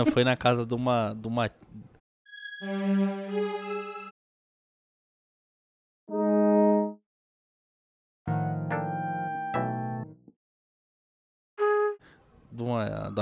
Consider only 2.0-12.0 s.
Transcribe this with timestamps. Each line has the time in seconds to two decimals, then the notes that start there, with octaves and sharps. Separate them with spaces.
2.24 G#6
2.60 G3
3.26 G#4
3.59 E6
6.11 G#3 D#4
8.27 A2 D#3 F3 F#5
8.71 A#3 D4 A4 G5
9.54 B1 B2 E3 A3 E5
11.59 G#4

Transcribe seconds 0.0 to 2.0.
foi na casa de uma, de uma